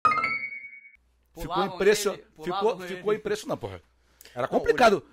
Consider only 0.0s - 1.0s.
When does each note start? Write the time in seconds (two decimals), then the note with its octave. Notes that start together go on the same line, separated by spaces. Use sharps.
0.05 D#6
0.11 C7
0.18 E6
0.24 C#7